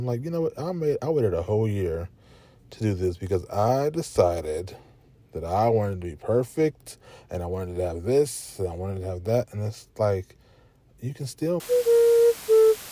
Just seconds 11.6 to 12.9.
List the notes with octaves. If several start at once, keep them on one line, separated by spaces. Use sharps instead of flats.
B4
A#4
A4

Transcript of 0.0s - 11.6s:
I'm like, you know what? I made I waited a whole year to do this because I decided that I wanted to be perfect and I wanted to have this and I wanted to have that, and it's like you can still